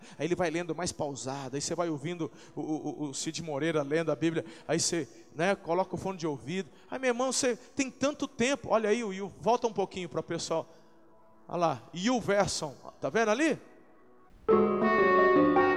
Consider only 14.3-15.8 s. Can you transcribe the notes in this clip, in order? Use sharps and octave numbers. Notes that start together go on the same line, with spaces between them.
D2 G#3 F#4 A4
A3 F#4
G3 C#4 G4
D#5
F3 D4
F#4 A#4 G5